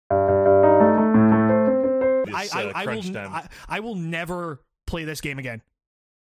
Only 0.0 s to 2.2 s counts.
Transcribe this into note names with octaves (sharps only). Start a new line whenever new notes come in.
G2
G2
G2
D#4
A3
A3
A2
A3
C5
C4
C4
C5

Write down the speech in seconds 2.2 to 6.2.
This, I, I, uh, I will. I, I, will never play this game again.